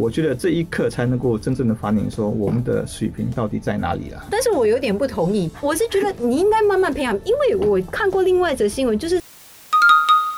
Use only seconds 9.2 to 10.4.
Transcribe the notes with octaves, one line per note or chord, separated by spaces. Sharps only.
D#6
F6
D#6
D#6